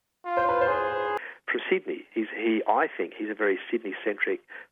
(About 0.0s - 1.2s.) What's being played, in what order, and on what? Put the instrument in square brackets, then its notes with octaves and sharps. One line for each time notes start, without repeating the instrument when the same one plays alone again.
[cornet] F4
[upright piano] C5
B4
C5
[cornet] G#4